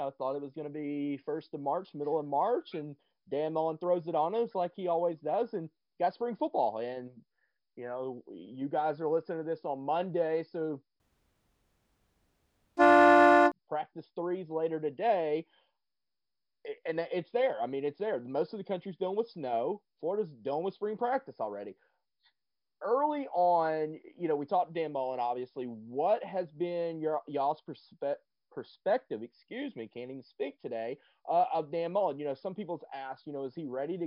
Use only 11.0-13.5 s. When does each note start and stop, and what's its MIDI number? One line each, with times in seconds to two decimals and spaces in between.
12.79 13.46 62
12.79 13.46 65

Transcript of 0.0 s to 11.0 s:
I thought it was gonna be first of March, middle of March, and Dan Mullen throws it on us like he always does, and got spring football. And you know, you guys are listening to this on Monday, so